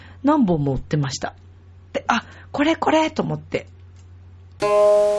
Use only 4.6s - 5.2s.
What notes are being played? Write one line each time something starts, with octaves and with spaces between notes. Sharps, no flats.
G#3